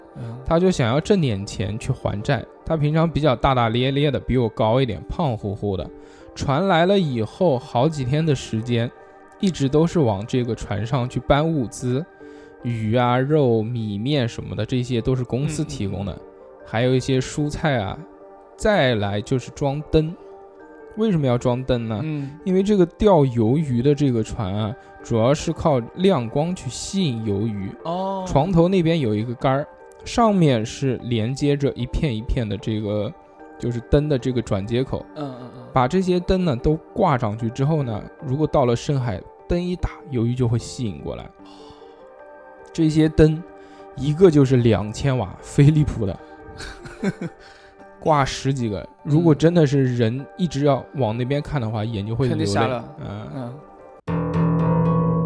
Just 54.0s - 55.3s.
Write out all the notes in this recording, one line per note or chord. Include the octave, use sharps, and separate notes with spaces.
E1
E1
A#1
C#4